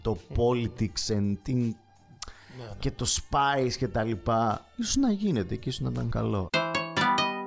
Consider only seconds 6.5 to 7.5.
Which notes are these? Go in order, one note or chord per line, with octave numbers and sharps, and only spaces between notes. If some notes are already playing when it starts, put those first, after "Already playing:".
E3 C5
C#5
G3 B3 D5
D#5